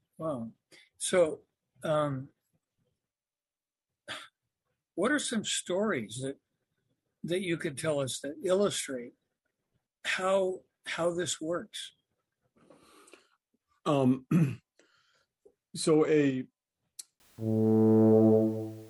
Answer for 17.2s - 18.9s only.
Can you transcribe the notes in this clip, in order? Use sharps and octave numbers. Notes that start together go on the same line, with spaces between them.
A2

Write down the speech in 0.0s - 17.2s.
Wow. So um, what are some stories that that you could tell us that illustrate how how this works? Um, so a